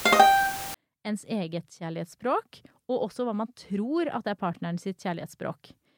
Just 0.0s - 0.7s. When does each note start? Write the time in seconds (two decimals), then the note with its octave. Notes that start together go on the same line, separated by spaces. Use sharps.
0.05 F5
0.12 D#5
0.19 G5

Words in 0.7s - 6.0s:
ens eget kjærlighetsspråk, og også hva man tror at det er partneren sitt kjærlighetsspråk.